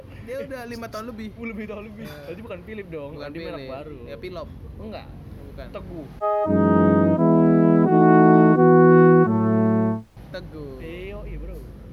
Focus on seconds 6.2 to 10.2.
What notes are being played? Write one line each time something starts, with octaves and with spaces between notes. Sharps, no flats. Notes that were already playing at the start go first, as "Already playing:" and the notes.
Already playing: G#4 D#5
F#2 E3 G#3 D#4
E3 G#3 B3 E4
E3 A3 D#4 F#4
E3 B3 F#4
A2 F#3 A3